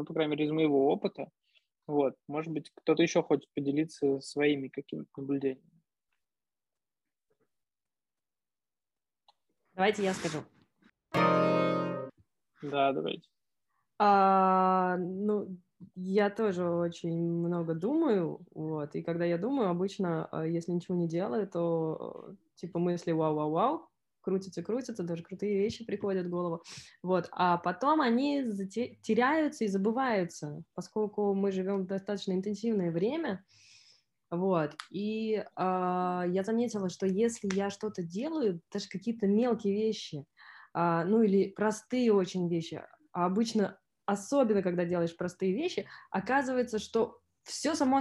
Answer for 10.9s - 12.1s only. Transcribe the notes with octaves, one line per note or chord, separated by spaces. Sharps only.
C3 F3 G#3 D#4 A#4 C#5 D5 D#6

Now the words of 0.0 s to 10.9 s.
ну, по крайней мере, из моего опыта. Вот, может быть, кто-то еще хочет поделиться своими какими-то наблюдениями. Давайте я скажу.